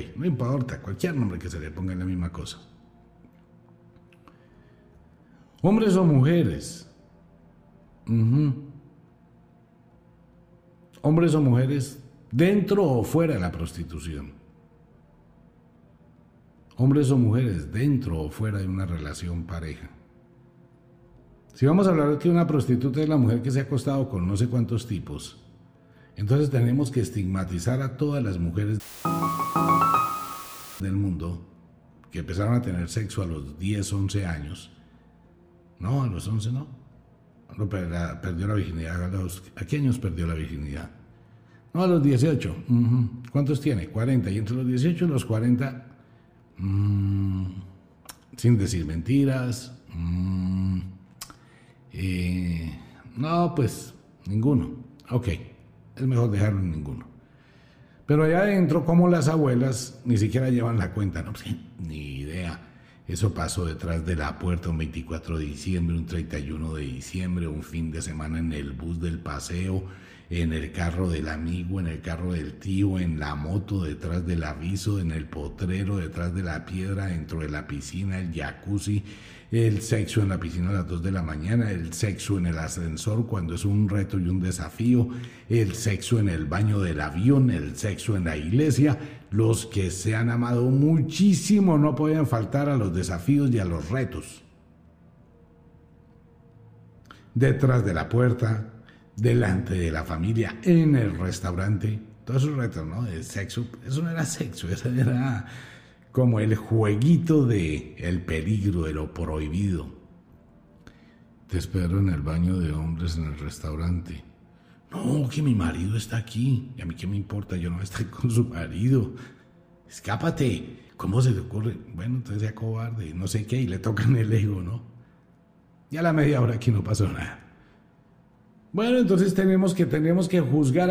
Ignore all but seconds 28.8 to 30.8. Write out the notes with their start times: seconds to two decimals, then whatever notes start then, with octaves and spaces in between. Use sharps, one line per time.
29.05 F#2 E3 D#6
29.22 C#6
29.39 C#6
29.55 F#2 E3 D#6
29.69 C#6
29.81 E6
29.94 D#6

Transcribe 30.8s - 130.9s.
del mundo que empezaron a tener sexo a los 10, 11 años. No, a los 11 no. no perdió la virginidad. ¿A, los, ¿A qué años perdió la virginidad? No, a los 18. ¿Cuántos tiene? 40. Y entre los 18 y los 40, mm, sin decir mentiras. Mm, eh, no, pues ninguno. Ok, es mejor dejarlo en ninguno. Pero allá adentro, como las abuelas ni siquiera llevan la cuenta, no, pues, ni idea. Eso pasó detrás de la puerta un 24 de diciembre, un 31 de diciembre, un fin de semana en el bus del paseo, en el carro del amigo, en el carro del tío, en la moto, detrás del aviso, en el potrero, detrás de la piedra, dentro de la piscina, el jacuzzi, el sexo en la piscina a las 2 de la mañana, el sexo en el ascensor cuando es un reto y un desafío, el sexo en el baño del avión, el sexo en la iglesia. Los que se han amado muchísimo no pueden faltar a los desafíos y a los retos. Detrás de la puerta, delante de la familia, en el restaurante, todos esos retos, ¿no? El sexo, eso no era sexo, eso era como el jueguito de el peligro, de lo prohibido. Te espero en el baño de hombres en el restaurante. No, que mi marido está aquí. ¿Y a mí qué me importa? Yo no estoy con su marido. Escápate. ¿Cómo se te ocurre? Bueno, entonces sea cobarde, no sé qué, y le tocan el ego, ¿no? Ya a la media hora aquí no pasó nada. Bueno, entonces tenemos que, tenemos que juzgar